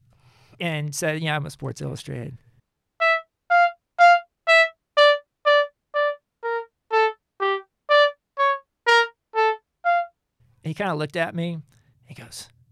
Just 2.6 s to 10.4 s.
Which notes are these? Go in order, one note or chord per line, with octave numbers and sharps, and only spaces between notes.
E5
F5
F5
E5
D5
D5
D5
A#4
A4
G4
D5
C#5
A#4
A4
F5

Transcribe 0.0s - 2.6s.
and said, Yeah, I'm a Sports Illustrated.